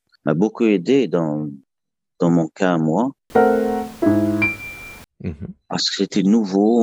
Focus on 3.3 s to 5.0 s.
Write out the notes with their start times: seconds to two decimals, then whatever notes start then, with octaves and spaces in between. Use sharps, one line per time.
3.35 A3 C4 A#4 C5 F#5
4.02 G#2 E4
4.42 D7